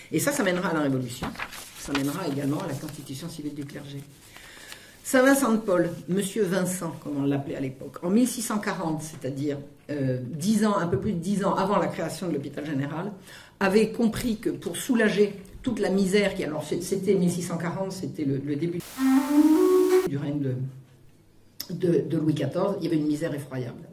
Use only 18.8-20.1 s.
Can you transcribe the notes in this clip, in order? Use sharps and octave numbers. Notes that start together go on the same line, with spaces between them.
C4
D4
D#4
F#4
F#4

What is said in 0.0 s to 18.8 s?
Et ça, ça mènera à la Révolution, ça mènera également à la constitution civile du clergé. Saint Vincent de Paul, Monsieur Vincent, comme on l'appelait à l'époque, en 1640, c'est-à-dire euh, dix ans, un peu plus de dix ans avant la création de l'hôpital général, avait compris que pour soulager toute la misère qui, alors c'était 1640, c'était le, début